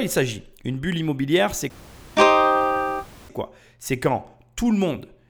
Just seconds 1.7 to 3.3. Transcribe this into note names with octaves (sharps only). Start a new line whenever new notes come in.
D#4 G4 C5 D#6